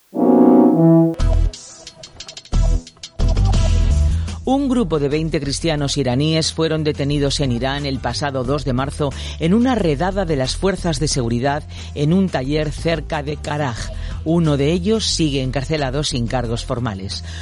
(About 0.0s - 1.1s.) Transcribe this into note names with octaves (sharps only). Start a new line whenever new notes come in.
C3 F#3 A#3 B3 C#4 D#4
E3